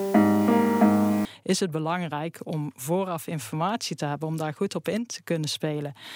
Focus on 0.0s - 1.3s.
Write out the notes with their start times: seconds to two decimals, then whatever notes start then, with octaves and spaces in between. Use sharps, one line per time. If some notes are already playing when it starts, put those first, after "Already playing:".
Already playing: G3
0.14 G#2
0.48 A#3
0.81 G#2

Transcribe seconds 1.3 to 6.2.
Is het belangrijk om vooraf informatie te hebben. Om daar goed op in te kunnen spelen.